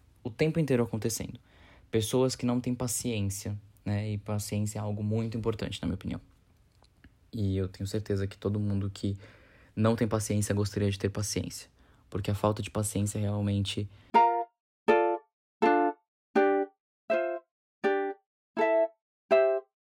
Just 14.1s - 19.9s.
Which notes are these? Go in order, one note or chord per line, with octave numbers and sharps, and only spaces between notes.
F4 A#4 F5 A#5
F4 A4 D5
D4 F4 A4
D4 G4 D5
F4 C5 E5
D4 G4 D5
E4 A4 E5
G4 C5 E5